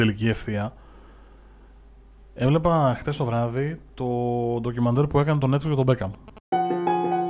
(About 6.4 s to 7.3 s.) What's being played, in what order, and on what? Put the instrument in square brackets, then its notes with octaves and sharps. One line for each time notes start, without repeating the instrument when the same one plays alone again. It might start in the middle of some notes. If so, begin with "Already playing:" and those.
[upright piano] F3 F#5
F3
F3 G#5
F3
F#5